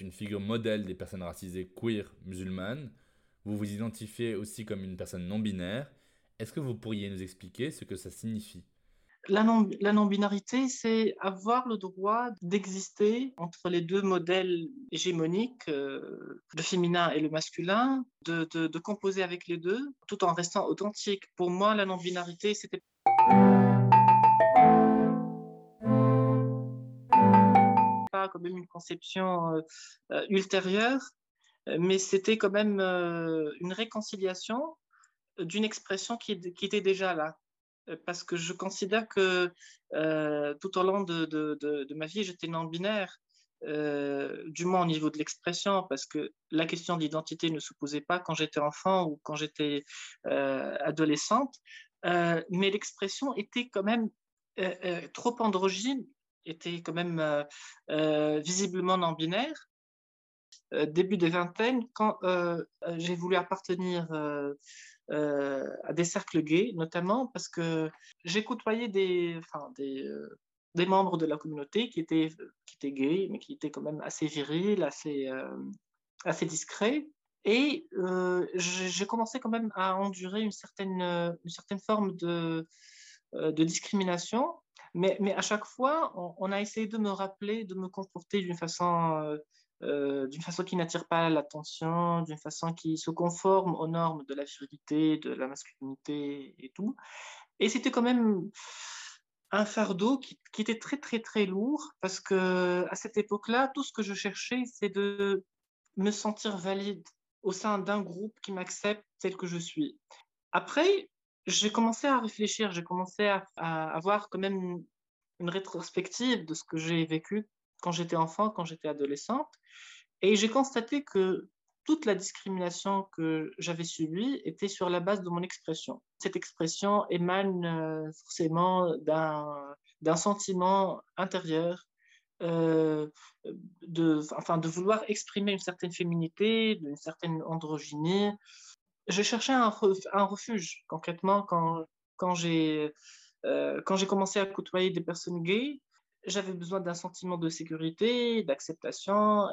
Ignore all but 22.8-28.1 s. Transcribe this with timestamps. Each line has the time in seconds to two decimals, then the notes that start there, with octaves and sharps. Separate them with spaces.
23.06 G5
23.19 A5
23.28 B2 G3 B3 G5
23.92 A5
24.08 A5
24.23 A5
24.40 E5
24.56 E3 A3 C4 F#5
25.84 B2 A3 C4
27.13 A2 G3 B3 A5
27.33 A5
27.55 G5
27.77 A5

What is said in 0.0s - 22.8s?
une figure modèle des personnes racisées queer musulmanes. Vous vous identifiez aussi comme une personne non binaire. Est-ce que vous pourriez nous expliquer ce que ça signifie? La non-binarité, c'est avoir le droit d'exister entre les deux modèles hégémoniques, euh, le féminin et le masculin, de, composer avec les deux, tout en restant authentique. Pour moi, la non-binarité, c'était